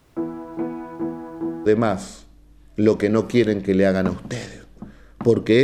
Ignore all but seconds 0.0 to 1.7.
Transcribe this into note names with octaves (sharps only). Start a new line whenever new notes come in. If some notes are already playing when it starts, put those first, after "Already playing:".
E3 B3 E4
E3 B3 E4
E3 B3 E4
E3 B3 E4